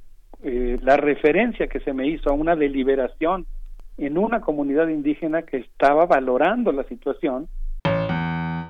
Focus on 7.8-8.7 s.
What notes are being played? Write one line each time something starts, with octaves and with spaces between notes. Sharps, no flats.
A1
E2